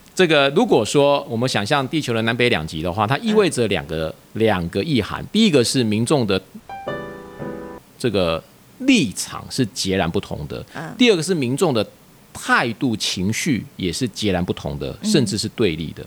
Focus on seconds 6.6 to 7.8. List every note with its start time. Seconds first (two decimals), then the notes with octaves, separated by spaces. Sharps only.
6.69 G5
6.86 C#2 C#3 E3 G3 B3 D5
7.39 C#2 C#3 E3 G3 B3